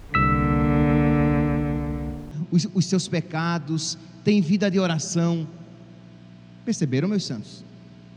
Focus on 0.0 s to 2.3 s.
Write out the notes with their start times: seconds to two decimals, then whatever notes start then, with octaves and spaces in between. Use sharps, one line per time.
0.14 C2 D3 A#3 E6 B6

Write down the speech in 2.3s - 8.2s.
os, os seus pecados, têm vida de oração. Perceberam, meus santos?